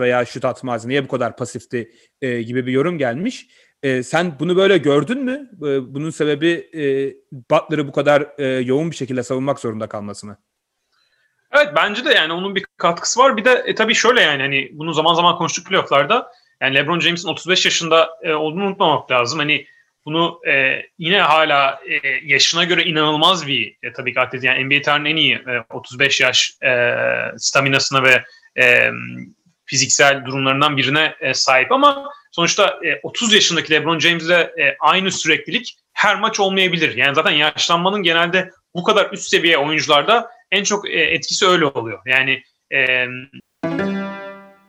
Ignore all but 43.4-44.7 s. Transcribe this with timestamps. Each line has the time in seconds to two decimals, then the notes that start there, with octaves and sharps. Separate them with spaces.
43.63 E3
43.71 C#4
43.79 G3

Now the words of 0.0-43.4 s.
veya şut atmaz, niye bu kadar pasifti e, gibi bir yorum gelmiş. E, sen bunu böyle gördün mü? E, bunun sebebi e, Butler'ı bu kadar e, yoğun bir şekilde savunmak zorunda kalması mı? Evet bence de yani onun bir katkısı var. Bir de e, tabii şöyle yani hani bunu zaman zaman konuştuk playofflarda. Yani LeBron James'in 35 yaşında e, olduğunu unutmamak lazım. Hani bunu e, yine hala e, yaşına göre inanılmaz bir e, tabii ki atlet. Yani NBA tarihinin en iyi e, 35 yaş e, staminasına ve e, fiziksel durumlarından birine e, sahip ama sonuçta e, 30 yaşındaki LeBron James'le e, aynı süreklilik her maç olmayabilir. Yani zaten yaşlanmanın genelde bu kadar üst seviye oyuncularda en çok e, etkisi öyle oluyor. Yani e,